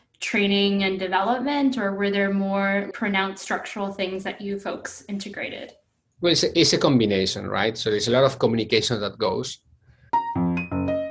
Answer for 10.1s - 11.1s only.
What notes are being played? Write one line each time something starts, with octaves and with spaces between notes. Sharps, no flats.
A#5
F2
D#7
F#1
D#5